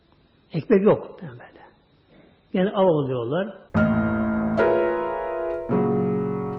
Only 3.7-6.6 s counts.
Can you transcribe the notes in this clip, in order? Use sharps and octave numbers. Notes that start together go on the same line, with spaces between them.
A1 D#2 A2 D#5 F6
F4 G#4 A#4 B4 C#5 E5
A#2 C#3 F#3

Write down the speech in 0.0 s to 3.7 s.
Ekmek yok. Böyle. Yani av oluyorlar.